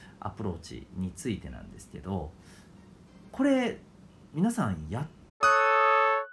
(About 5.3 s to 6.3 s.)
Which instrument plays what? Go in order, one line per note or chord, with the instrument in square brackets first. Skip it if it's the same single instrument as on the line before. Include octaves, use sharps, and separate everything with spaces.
[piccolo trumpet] A4 [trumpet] C#5 [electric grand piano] D#6 F#6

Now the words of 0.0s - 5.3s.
アプローチについてなんですけどこれ皆さんやっ